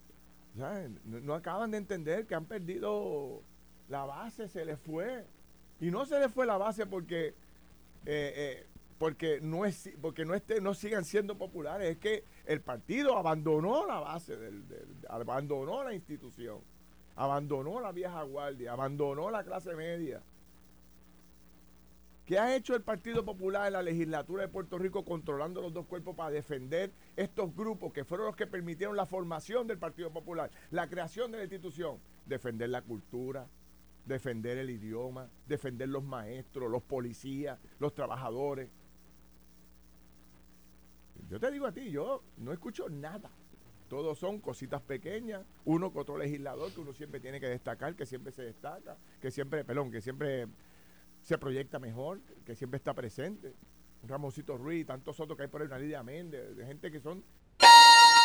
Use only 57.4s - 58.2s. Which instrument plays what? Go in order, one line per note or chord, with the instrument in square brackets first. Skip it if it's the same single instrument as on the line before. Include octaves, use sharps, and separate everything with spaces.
[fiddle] A#5 F6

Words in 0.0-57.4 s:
no acaban de entender que han perdido la base se le fue. Y no se le fue la base porque, eh, eh, porque, no, es, porque no, esté, no sigan siendo populares. Es que el partido abandonó la base, del, abandonó la institución, abandonó la vieja guardia, abandonó la clase media. ¿Qué ha hecho el Partido Popular en la legislatura de Puerto Rico controlando los dos cuerpos para defender estos grupos que fueron los que permitieron la formación del Partido Popular, la creación de la institución? Defender la cultura, defender el idioma, defender los maestros, los policías, los trabajadores. Yo te digo a ti, yo no escucho nada. Todos son cositas pequeñas, uno con otro legislador que uno siempre tiene que destacar, que siempre se destaca, que siempre, perdón, que siempre se proyecta mejor, que siempre está presente. Ramoncito Ruiz, tantos otros que hay por ahí, una Lidia Méndez, de gente que son,